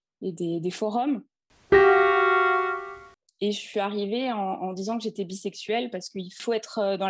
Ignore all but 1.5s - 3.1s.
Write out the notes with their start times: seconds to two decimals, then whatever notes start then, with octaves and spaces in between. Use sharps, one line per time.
1.72 F#4 G4 F5 A#6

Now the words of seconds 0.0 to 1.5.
et des, forums.